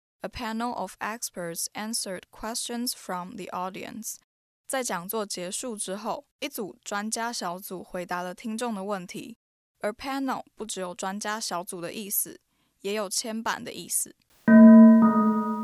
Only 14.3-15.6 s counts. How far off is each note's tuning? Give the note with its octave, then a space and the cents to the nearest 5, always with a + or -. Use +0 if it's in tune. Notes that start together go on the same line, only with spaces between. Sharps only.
A3 +40
A3 -30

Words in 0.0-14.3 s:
a panel of experts answered questions from the audience. 在讲座结束之后，一组专家小组回答了听众的问题。而 panel 不只有专家小组的意思，也有铅板的意思。